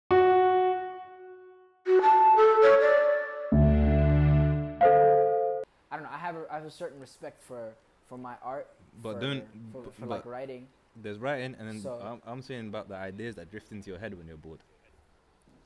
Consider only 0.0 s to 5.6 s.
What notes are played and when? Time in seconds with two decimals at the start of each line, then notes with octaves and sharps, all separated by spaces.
0.11 F#4
1.87 F#4
2.02 A5
2.36 A4
2.63 C#5
2.81 D5
3.52 D2 D3 D4
4.81 A4 C5 F5